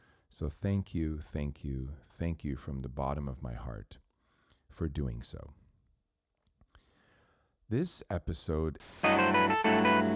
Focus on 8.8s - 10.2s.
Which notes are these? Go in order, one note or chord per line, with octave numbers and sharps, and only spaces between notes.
G2 F#3 A3 E4 D#5
C5
B4
A4
G2 F#3 A3 E4 A4
B4